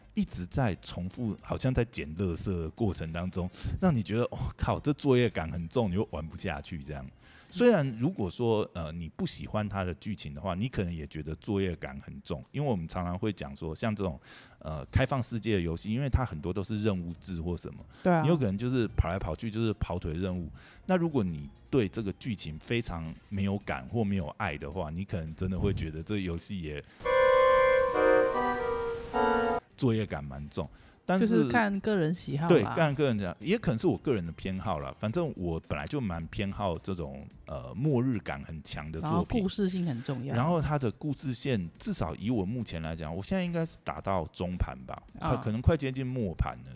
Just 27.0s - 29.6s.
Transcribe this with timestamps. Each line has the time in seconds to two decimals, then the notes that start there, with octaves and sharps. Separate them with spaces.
27.05 B4 C5 D5 C6 C#6
27.94 D#4 F#4 A#4 C5 D5
28.34 B3 G4 B5
28.58 A#4
29.13 A#3 B3 C#4 A4 F#5 A#5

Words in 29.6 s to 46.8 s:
作业感蛮重。但是看个人喜好，对，看个人讲，也可能是我个人的偏好了。反正我本来就蛮偏好这种呃末日感很强的作品，故事性很重要。然后它的故事线，至少以我目前来讲，我现在应该是打到中盘吧，可能快接近末盘了。